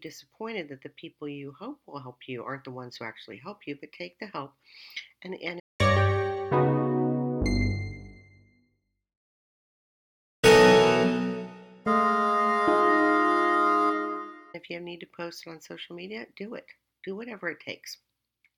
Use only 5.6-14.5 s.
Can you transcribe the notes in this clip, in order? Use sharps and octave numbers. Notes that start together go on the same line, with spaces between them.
G2 C#5 D5 A#6 C#7
G4
C#3 B3 D#4 F#4
G1 C7
B1 E3 A4 A#4 C#6 D#6
G#3 A3 D#5 F5
D#4 F4 G#4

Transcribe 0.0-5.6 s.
disappointed that the people you hope will help you aren't the ones who actually help you, but take the help. And, and